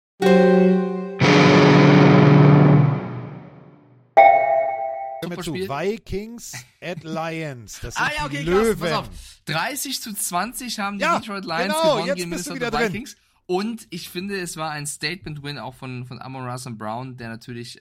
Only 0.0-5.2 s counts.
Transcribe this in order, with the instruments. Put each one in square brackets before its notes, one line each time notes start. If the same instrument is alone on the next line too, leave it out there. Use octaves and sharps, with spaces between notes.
[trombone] F#3 [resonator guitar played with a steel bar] F#4 C5 [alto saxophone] G4
[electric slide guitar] B2 D3 F3 F#3 G#4
[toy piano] E5 F5 G5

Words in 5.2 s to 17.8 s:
Footballspiel. Vikings at Lions. Das sind Ah ja, okay, die krass, Löwen. pass auf. 30 zu 20 haben die Ja, Detroit Lions genau, gewonnen gegen Minnesota wieder drin. Vikings. Und ich finde, es war ein Statement-Win auch von, von Amon Russell Brown, der natürlich